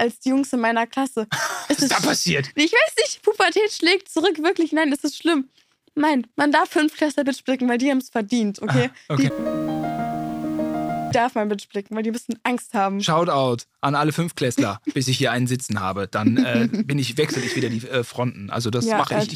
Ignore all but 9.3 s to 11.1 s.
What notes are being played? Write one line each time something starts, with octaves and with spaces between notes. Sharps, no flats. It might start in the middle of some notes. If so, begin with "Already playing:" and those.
Already playing: D#4 C#5
A#3
D#5
D#3
D#3 G5
D#4 F5
A#3 F5
D#3
D#3
D#4
A#3 D#5
D#3 F5
D#3 F5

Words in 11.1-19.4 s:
darf man Bitch blicken, weil die müssen Angst haben. Shoutout an alle Fünfklässler, bis ich hier einen sitzen habe. Dann äh, bin ich, wechsle ich wieder die äh, Fronten. Also das Ja, mache ich.